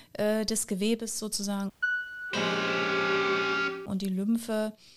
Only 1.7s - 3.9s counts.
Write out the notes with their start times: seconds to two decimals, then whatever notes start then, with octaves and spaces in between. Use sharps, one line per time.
1.82 F#6
2.34 A#1 G#3 C#4 G4 C5 B5